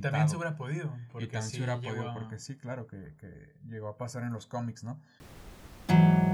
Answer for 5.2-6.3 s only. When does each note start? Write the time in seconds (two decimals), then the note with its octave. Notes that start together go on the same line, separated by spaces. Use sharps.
5.89 G#2 E3 F#3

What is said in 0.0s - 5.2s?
Y también se hubiera podido. y también se hubiera podido, porque sí, claro, que, que llegó a pasar en los cómics, ¿no?